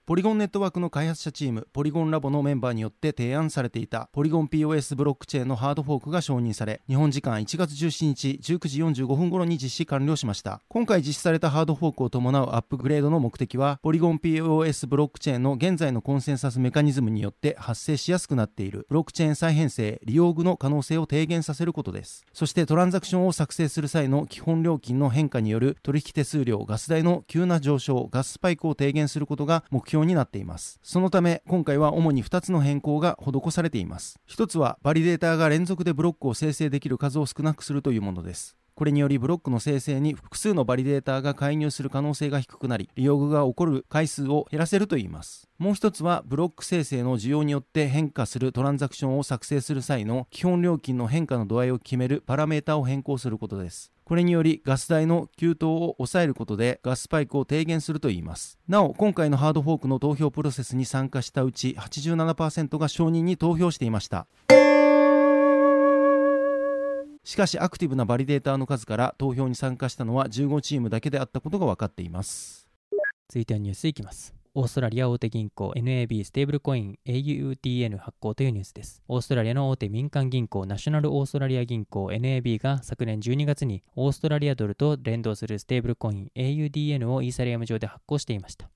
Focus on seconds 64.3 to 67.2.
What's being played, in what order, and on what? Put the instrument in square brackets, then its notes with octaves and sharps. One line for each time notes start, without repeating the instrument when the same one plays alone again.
[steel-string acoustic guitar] D4 [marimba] C5 [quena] C#5